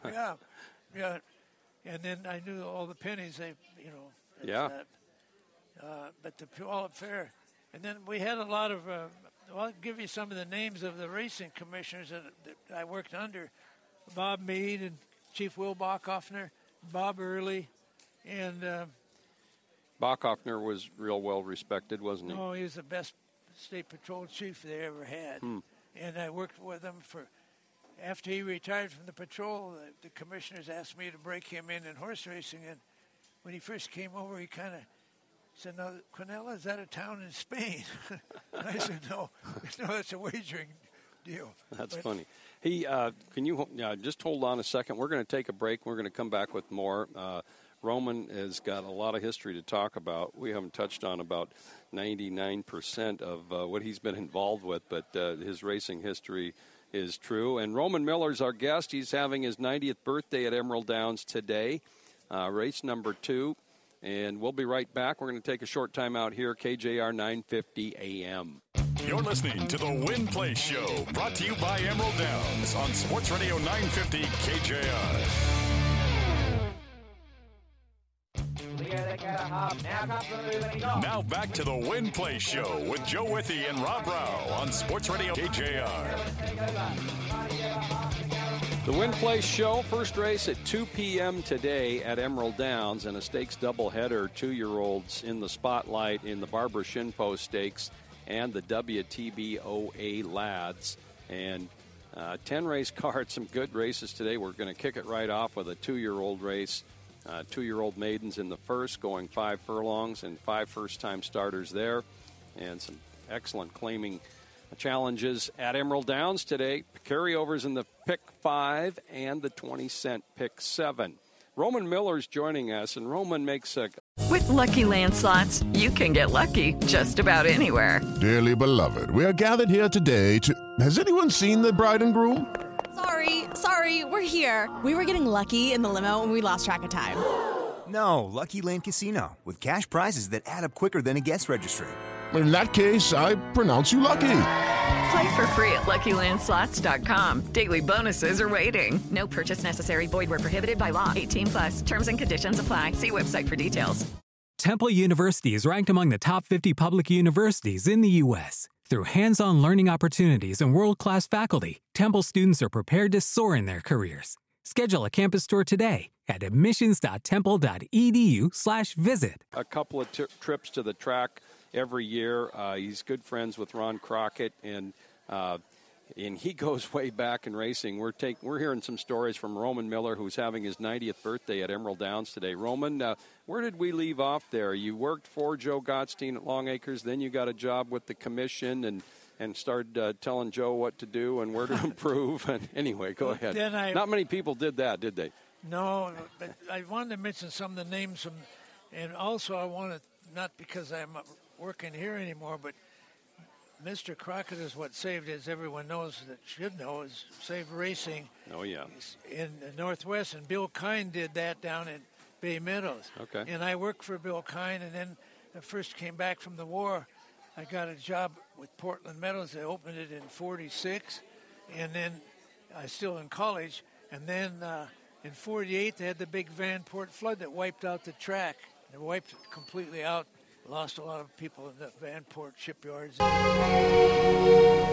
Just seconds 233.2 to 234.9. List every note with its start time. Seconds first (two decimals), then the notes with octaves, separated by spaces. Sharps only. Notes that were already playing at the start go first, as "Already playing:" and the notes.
Already playing: F#2 D#3 F#3 G#4 C5
233.60 F#4 A#4
234.40 F#4 A#4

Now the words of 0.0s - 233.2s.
yeah, yeah. And then I knew all the Penneys. They, you know. It's, Yeah. Uh, uh, but the Puyallup Fair, and then we had a lot of. Uh, well, I'll give you some of the names of the racing commissioners that, that I worked under: Bob Mead and Chief Will Bachofner, Bob Early, and. Uh, Bachofner was real well respected, wasn't he? Oh, he was the best state patrol chief they ever had. Hmm. And I worked with him for. After he retired from the patrol, the, the commissioners asked me to break him in in horse racing. And when he first came over, he kind of said, "No, Quinella, is that a town in Spain?" I said, "No, no, that's a wagering deal." That's But- funny. He, uh, can you uh, just hold on a second? We're going to take a break. We're going to come back with more. Uh, Roman has got a lot of history to talk about. We haven't touched on about 99% of uh, what he's been involved with, but uh, his racing history is true. And Roman Miller's our guest. He's having his 90th birthday at Emerald Downs today, uh, race number two. And we'll be right back. We're going to take a short time out here, KJR 950 AM. You're listening to the Win Place Show, brought to you by Emerald Downs on Sports Radio 950 KJR. Now back to the Win Place Show with Joe Withee and Rob Rao on Sports Radio KJR. The Win Place Show, first race at 2 p.m. today at Emerald Downs, and a stakes doubleheader. Two year olds in the spotlight in the Barbara Shinpoch Stakes and the WTBOA Lads. And uh, 10 race card, some good races today. We're going to kick it right off with a two year old race. Uh, two year old maidens in the first, going five furlongs, and five first time starters there. And some excellent claiming challenges at Emerald Downs today. Carryovers in the pick five and the 20 cent pick seven. Roman Miller's joining us, and Roman makes a With Lucky Land slots, you can get lucky just about anywhere. Dearly beloved, we are gathered here today to. Has anyone seen the bride and groom? Sorry, sorry, we're here. We were getting lucky in the limo and we lost track of time. No, Lucky Land Casino, with cash prizes that add up quicker than a guest registry. In that case, I pronounce you lucky. Play for free at LuckyLandSlots.com. Daily bonuses are waiting. No purchase necessary. Void were prohibited by law. 18 plus. Terms and conditions apply. See website for details. Temple University is ranked among the top 50 public universities in the U.S. Through hands-on learning opportunities and world-class faculty, Temple students are prepared to soar in their careers. Schedule a campus tour today at admissions.temple.edu/visit. A couple of t- trips to the track every year. Uh, he's good friends with Ron Crockett, and uh, and he goes way back in racing. We're take, we're hearing some stories from Roman Miller, who's having his 90th birthday at Emerald Downs today. Roman, uh, where did we leave off there? You worked for Joe Gottstein at Longacres, then you got a job with the commission, and and started uh, telling Joe what to do and where to improve. and anyway, go ahead. Then I- Not many people did that, did they? No, but I wanted to mention some of the names from, and also I wanted not because I'm working here anymore, but Mr. Crockett is what saved, as everyone knows that should know, is saved racing Oh yeah. in the Northwest, and Bill Kyne did that down in Bay Meadows. Okay. And I worked for Bill Kyne, and then I first came back from the war. I got a job with Portland Meadows. They opened it in '46, and then I was still in college. And then uh, in '48, they had the big Vanport flood that wiped out the track. They wiped it completely out. Lost a lot of people in the Vanport shipyards.